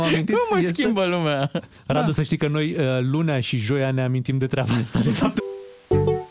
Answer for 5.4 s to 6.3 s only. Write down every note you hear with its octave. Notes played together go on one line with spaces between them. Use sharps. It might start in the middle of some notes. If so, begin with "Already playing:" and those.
Already playing: G4 B4
G1 G2 D3 F#3 F#4 A4
F#4 A4